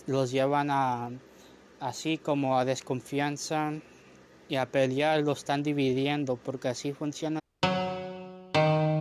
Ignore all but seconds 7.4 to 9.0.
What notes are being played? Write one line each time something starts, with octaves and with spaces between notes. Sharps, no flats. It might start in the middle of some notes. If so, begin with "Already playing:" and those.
F#3
D#3